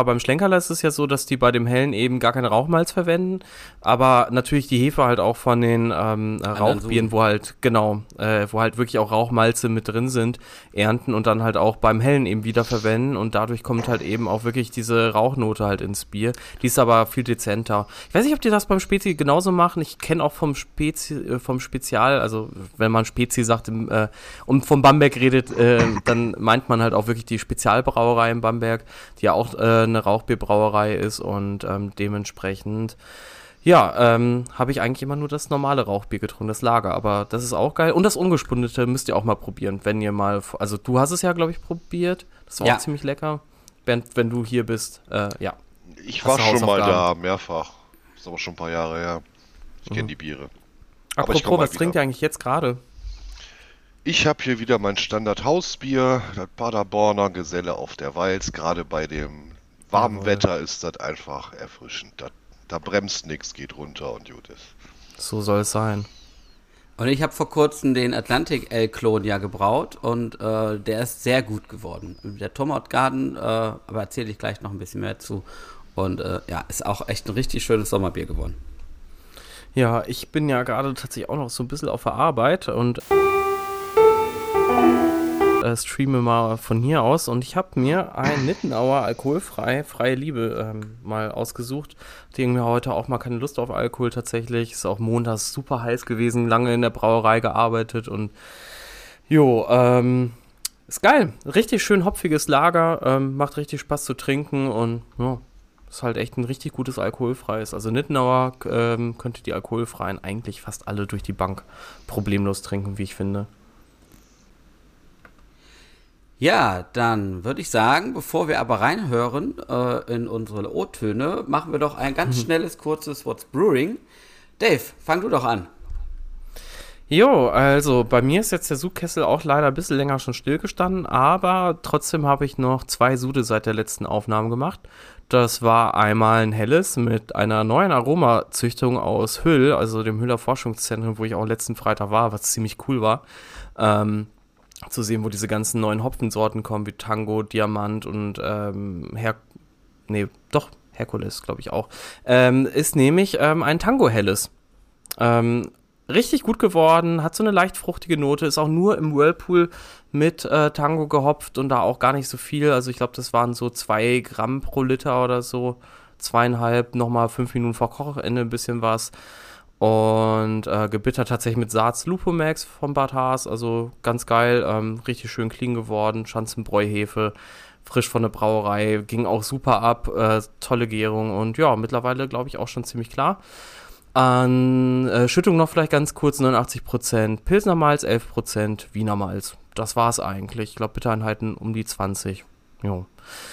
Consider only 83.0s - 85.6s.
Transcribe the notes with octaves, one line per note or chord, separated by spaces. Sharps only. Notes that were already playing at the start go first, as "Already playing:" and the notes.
G4
A4
G4
B3
F#4
E4
G4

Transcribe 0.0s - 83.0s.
beim Schlenkerler ist es ja so, dass die bei dem Hellen eben gar keinen Rauchmalz verwenden, aber natürlich die Hefe halt auch von den ähm, Rauchbieren, wo halt, genau, äh, wo halt wirklich auch Rauchmalze mit drin sind, ernten und dann halt auch beim Hellen eben wieder verwenden und dadurch kommt halt eben auch wirklich diese Rauchnote halt ins Bier. Die ist aber viel dezenter. Ich weiß nicht, ob die das beim Spezi genauso machen. Ich kenne auch vom Spezi, äh, vom Spezial, also wenn man Spezi sagt im, äh, und vom Bamberg redet, äh, dann meint man halt auch wirklich die Spezialbrauerei in Bamberg, die ja auch äh, eine Rauchbierbrauerei ist und ähm, dementsprechend Ja, ähm, habe ich eigentlich immer nur das normale Rauchbier getrunken, das Lager, aber das ist auch geil. Und das ungespundete müsst ihr auch mal probieren, wenn ihr mal, also du hast es ja, glaube ich, probiert. Das war ja. auch ziemlich lecker. Bernd, wenn du hier bist, äh, ja. Ich war schon mal da, mehrfach. Das ist aber schon ein paar Jahre her. Ich kenne mhm. die Biere. Apropos, was trinkt ihr eigentlich jetzt gerade? Ich habe hier wieder mein Standard-Hausbier, das Paderborner Geselle auf der Walz. Gerade bei dem warmen Jawohl. Wetter ist das einfach erfrischend. Das da bremst nichts, geht runter und gut ist. So soll es sein. Und ich habe vor kurzem den Atlantic L-Klon ja gebraut und äh, der ist sehr gut geworden. Der Tomahawk Garden, äh, aber erzähle ich gleich noch ein bisschen mehr zu. Und äh, ja, ist auch echt ein richtig schönes Sommerbier geworden. Ja, ich bin ja gerade tatsächlich auch noch so ein bisschen auf der Arbeit und